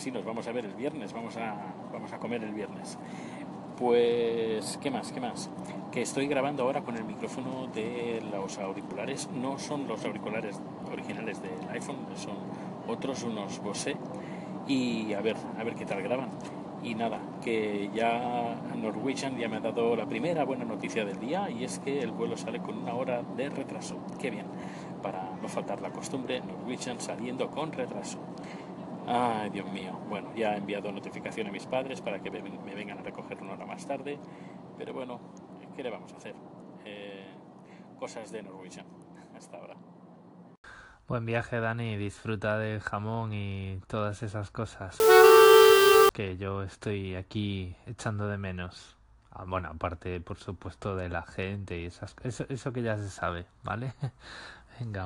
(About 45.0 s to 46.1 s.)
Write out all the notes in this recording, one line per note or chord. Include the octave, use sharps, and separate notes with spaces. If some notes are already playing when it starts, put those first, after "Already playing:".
Already playing: A4
F#4
G4
G#4
A4